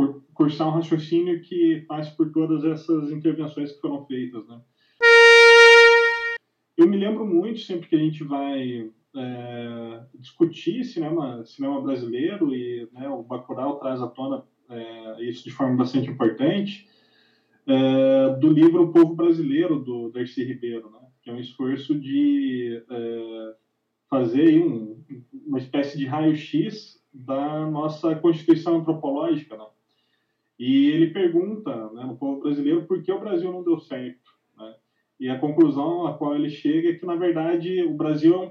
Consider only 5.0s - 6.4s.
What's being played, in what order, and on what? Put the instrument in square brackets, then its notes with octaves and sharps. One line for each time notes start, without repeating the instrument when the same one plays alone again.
[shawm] A#4